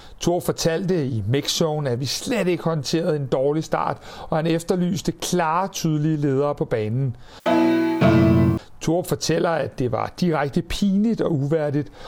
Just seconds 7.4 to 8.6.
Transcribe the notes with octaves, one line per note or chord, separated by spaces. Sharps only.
B2 F#3 E4
C2 F#2 A#2 A3 E4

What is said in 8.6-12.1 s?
Thor fortæller, at det var direkte pinligt og uværdigt,